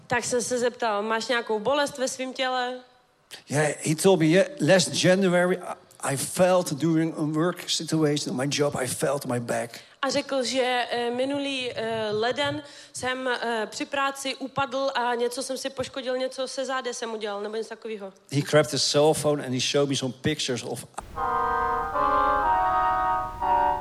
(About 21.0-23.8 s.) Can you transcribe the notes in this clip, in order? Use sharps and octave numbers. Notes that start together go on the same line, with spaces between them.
B3 D#4 A#4 G5 C6
C#4 D4 G#4 C5 D5
D#4 E4 F#4 A#5
G3 D4 F#4 A5 A#5